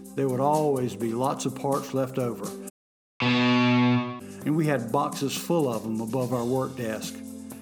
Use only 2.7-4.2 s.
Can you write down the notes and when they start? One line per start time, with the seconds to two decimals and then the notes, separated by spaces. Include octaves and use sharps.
3.22 B2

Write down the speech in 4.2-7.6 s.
and we had boxes full of them above our work desk.